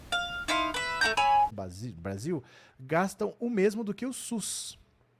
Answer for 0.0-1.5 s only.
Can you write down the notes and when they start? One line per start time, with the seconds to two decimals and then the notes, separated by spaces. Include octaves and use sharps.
0.12 F5
0.48 D#4 E4 F5 C6
0.74 B4 E5
1.01 A3 F#4 A#5 G6
1.17 C#5 G#5 B5 E6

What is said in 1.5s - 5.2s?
Brasil gastam o mesmo do que o SUS.